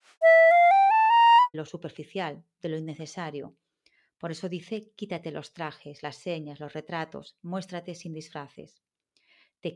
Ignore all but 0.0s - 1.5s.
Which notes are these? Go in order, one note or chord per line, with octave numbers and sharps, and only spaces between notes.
E5
F5
G5
A5
A#5
B5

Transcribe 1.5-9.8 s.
lo superficial, de lo innecesario. Por eso dice, quítate los trajes, las señas, los retratos, muéstrate sin disfraces. Te